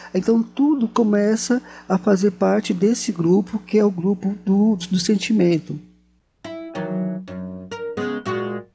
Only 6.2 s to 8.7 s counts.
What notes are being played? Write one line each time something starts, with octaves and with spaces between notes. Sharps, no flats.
E4
D#3 E3 F#3
F#2
A#4
C#3 G#3 B3
A#2 G#3 F#4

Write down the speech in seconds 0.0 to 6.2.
Então tudo começa a fazer parte desse grupo que é o grupo do, do sentimento.